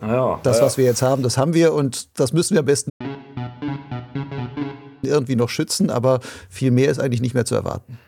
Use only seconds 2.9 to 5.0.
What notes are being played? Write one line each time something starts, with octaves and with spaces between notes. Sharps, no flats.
B2
C#3
B2
D3
C#3
B2
C#3
C#3
B2
D3
C#3